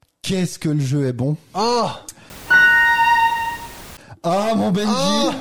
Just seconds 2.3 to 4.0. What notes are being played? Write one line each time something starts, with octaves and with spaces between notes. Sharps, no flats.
A#5 F#6 A#6